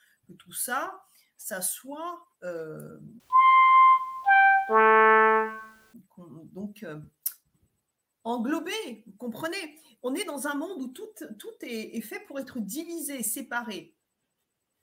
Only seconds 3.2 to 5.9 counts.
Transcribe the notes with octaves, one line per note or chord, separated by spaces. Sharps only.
C6
G5
A3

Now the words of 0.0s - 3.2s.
que tout ça, ça soit euh,